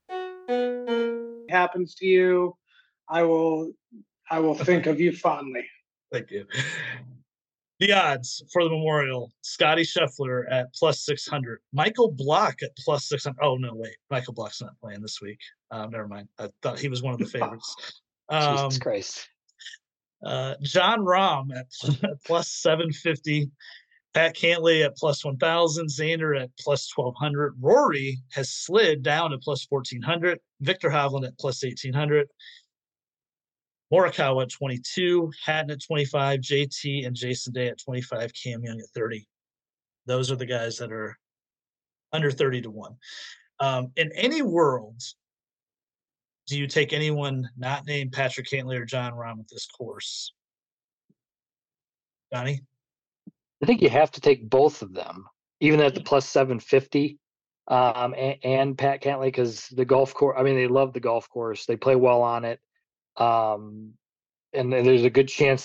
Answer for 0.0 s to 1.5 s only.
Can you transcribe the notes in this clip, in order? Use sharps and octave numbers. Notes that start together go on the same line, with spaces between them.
F#4
B3
A#3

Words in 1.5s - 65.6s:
happens to you, I will. I will think of you fondly. Thank you. The odds for the Memorial: Scotty Scheffler at plus six hundred, Michael Block at plus six hundred. Oh no, wait, Michael Block's not playing this week. Um, never mind. I thought he was one of the favorites. Um, Jesus Christ. Uh, Jon Rahm at plus seven fifty, Pat Cantlay at plus 1,000, Xander at plus 1,200. Rory has slid down to plus 1,400. Viktor Hovland at plus 1,800. Morikawa at 22, Hatton at 25, JT and Jason Day at 25, Cam Young at 30. Those are the guys that are under 30 to 1. Um, in any world, do you take anyone not named Patrick Cantlay or Jon Rahm at this course? Johnny? I think you have to take both of them, even at the plus 750 um, and, and Pat Cantlay, because the golf course, I mean, they love the golf course. They play well on it. Um, and there's a good chance